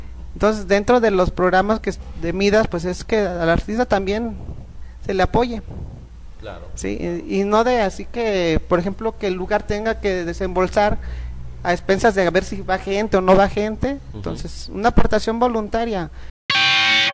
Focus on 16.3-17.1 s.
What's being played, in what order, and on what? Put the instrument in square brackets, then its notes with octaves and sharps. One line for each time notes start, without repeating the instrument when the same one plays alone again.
[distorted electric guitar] C#5 G5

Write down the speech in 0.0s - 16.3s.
entonces dentro de los programas que de Midas pues es que al artista también se le apoye. Claro. Sí, y, no de así que, por ejemplo, que el lugar tenga que desembolsar a expensas de ver si va gente o no va gente. Entonces, una aportación voluntaria.